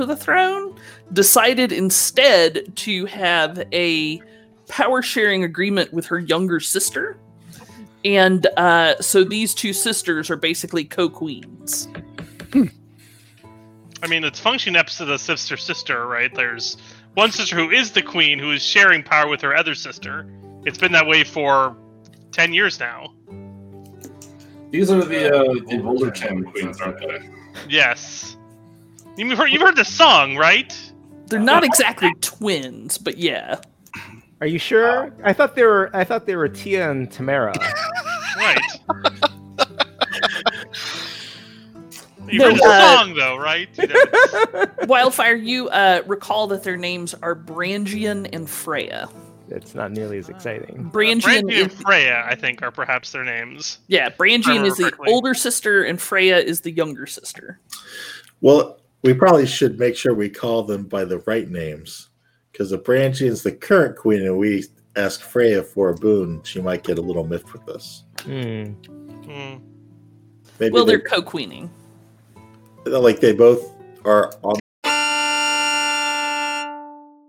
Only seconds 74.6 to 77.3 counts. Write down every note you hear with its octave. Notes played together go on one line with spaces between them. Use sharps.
D4 F6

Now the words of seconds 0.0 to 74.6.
the throne decided instead to have a power sharing agreement with her younger sister. And uh, so these two sisters are basically co queens. I mean, it's functioning episode of Sister Sister, right? There's one sister who is the queen who is sharing power with her other sister. It's been that way for 10 years now. These are the uh, the Boulder Chan queens, aren't they? Yes. You've heard, you've heard the song, right? They're not exactly twins, but yeah. Are you sure? I thought they were. I thought they were Tia and Tamera. Right. You've No, heard the uh, song, though, right? You know, Wildfire, you uh, recall that their names are Brangian and Freya. It's not nearly as exciting. Brangian, Brandy is, and Freya, I think, are perhaps their names. yeah, Brangian remember is the correctly. older sister, and Freya is the younger sister. Well, we probably should make sure we call them by the right names because if Brangie is the current queen and we ask Freya for a boon, she might get a little miffed with us. Hmm. Maybe Well, they, they're co-queening. like they both are on